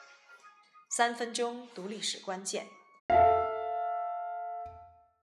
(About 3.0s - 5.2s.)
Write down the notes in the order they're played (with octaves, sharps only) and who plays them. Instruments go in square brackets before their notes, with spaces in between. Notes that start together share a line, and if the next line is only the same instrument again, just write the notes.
[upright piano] A4 E5 F5